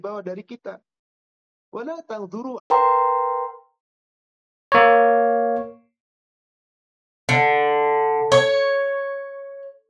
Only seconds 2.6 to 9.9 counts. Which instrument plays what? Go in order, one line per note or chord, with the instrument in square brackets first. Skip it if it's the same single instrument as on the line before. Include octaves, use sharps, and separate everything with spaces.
[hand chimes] A#4 B4 G5 A#5 C6
[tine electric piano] A#3 C#5
[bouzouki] D3
C#5